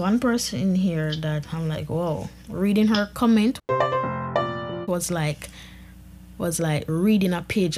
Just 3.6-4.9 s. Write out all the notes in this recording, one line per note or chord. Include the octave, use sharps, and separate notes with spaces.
C3 C5
D5
C5
F1
A#2 D5
F3